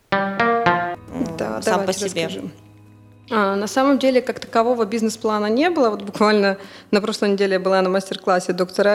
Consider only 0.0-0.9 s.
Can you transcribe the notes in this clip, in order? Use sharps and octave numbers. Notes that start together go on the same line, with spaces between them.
G3
A#3
F3